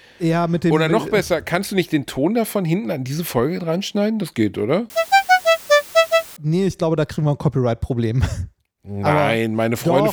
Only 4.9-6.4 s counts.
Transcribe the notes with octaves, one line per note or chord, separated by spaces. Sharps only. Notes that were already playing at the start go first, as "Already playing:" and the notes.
E5
G5
F#5
E5
D5
E5
E5